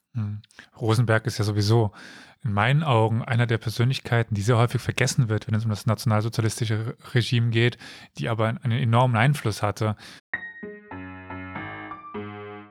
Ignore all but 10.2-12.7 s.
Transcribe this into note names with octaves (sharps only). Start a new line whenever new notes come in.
A#6
G#3
F#2
F#2
G#1
D6
G#2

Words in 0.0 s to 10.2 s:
Hm. Rosenberg ist ja sowieso in meinen Augen einer der Persönlichkeiten, die sehr häufig vergessen wird, wenn es um das nationalsozialistische Regime geht, die aber einen enormen Einfluss hatte